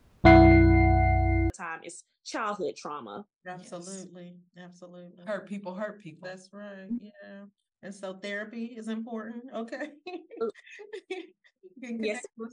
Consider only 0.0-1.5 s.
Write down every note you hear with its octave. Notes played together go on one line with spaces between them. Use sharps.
B1 F#2 E4 F#5 C7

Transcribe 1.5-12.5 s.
time it's childhood trauma absolutely yes. absolutely hurt people hurt people that's right yeah and so therapy is important okay you can yes. with